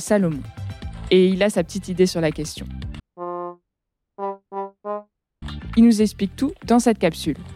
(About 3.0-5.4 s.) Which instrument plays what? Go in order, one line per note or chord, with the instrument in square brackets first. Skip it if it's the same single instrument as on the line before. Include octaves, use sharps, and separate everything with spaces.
[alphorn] F3
G3
G3
G#3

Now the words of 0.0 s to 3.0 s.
Salomon. Et il a sa petite idée sur la question.